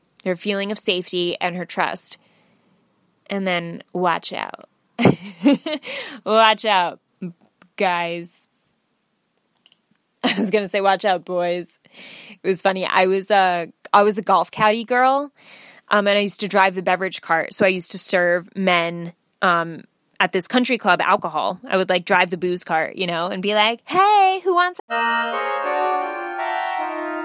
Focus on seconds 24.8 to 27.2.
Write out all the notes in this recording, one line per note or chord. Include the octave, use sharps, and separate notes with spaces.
A#3 D#5 F5 E6 F#6 G6
G#4 C5 C#5 C#6
D4 F#4 C#5 D5
F4 G5
E5 F#5 G5 A5 A#5 C#6
D#4 F4